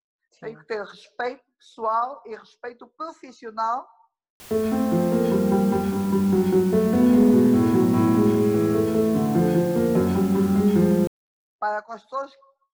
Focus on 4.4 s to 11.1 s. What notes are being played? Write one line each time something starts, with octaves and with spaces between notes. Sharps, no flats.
A3
C4
F3
A#3
G3
G3
G3
G2
G3
F#3
F#3
A3
B3
G#3
B2
A2
F#3
A2
G#3
G#3
E3
A3
A3
D3
F3
F3
A#3
F#2
G3
G3
G#3
F3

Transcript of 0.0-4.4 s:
Sim. Tenho que ter respeito pessoal e respeito profissional